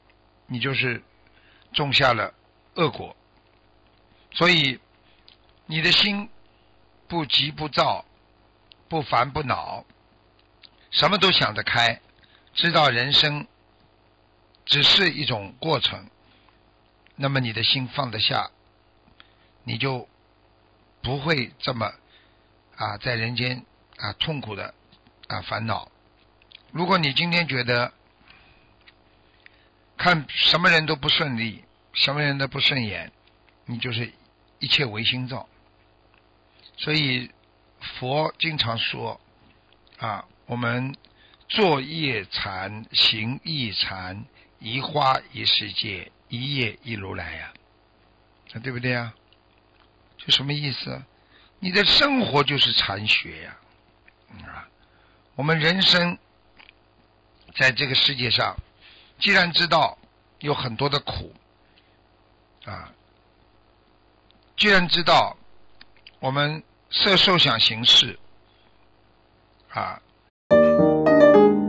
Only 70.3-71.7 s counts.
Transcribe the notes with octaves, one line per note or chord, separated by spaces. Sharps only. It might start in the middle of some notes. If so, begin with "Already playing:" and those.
D#2 D5
D#3
D4 D#5
D5
G#3 G#4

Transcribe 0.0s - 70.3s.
你就是种下了恶果。所以你的心不急不躁，不烦不恼。什么都想得开，知道人生只是一种过程，那么你的心放得下，你就不会这么啊在人间啊痛苦的啊烦恼。如果你今天觉得看什么人都不顺利，什么人都不顺眼，你就是一切唯心造。所以佛经常说啊。我们坐业禅，行义禅，一花一世界，一叶一如来呀，对不对呀？这什么意思？你的生活就是禅学呀，啊！我们人生在这个世界上，既然知道有很多的苦，啊，既然知道我们色受想行识，啊。